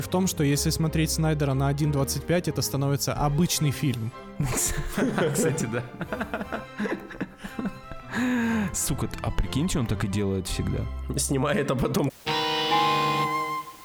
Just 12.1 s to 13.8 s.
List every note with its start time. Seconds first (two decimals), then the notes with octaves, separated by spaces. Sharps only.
12.27 D2 D#3 B4 A#5
12.71 E4 G#5 C6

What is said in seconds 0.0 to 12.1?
в том, что если смотреть Снайдера на 1.25, это становится обычный фильм. Кстати, да. Сука, а прикиньте, он так и делает всегда. Снимает, а потом